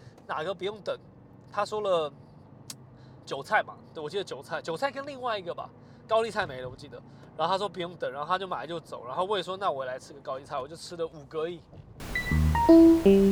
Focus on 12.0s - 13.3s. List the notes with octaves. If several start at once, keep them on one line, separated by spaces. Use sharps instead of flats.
B6
D#2
A#5
E4
G3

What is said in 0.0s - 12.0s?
哪个不用等？他说了韭菜嘛，对我记得韭菜，韭菜跟另外一个吧，高丽菜没了，我记得，然后他说不用等，然后他就买就走，然后我也说那我也来吃个高级菜，我就吃了五个亿，